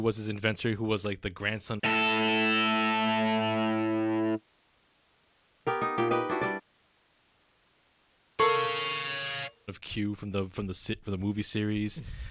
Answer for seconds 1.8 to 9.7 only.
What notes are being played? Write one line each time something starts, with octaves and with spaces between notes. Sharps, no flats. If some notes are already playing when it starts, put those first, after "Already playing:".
A2 A4
B3 G4 A#4
D#4
A#2 G4
G4 B4 D#5
D4 E4 F#4 G4
G3 D5
A4 A#4 C#5 F5 C#6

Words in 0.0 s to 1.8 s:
was his inventor who was like the grandson